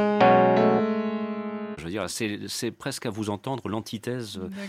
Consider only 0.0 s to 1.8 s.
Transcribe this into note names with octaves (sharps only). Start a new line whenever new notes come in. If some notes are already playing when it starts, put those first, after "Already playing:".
Already playing: G#3
B2 F#3 C#4
A3